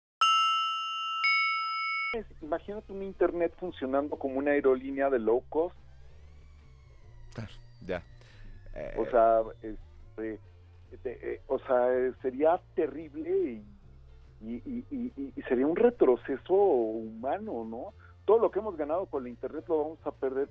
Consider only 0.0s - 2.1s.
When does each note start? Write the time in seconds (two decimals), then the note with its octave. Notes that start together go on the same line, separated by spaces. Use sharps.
0.21 E6 F7
1.24 C#7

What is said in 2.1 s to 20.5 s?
es, imagínate un internet funcionando como una aerolínea de low cost, Ya. Eh, o sea, este, eh, o sea, eh, sería terrible y, y- y- y- y sería un retroceso humano, ¿no? Todo lo que hemos ganado con la internet lo vamos a perder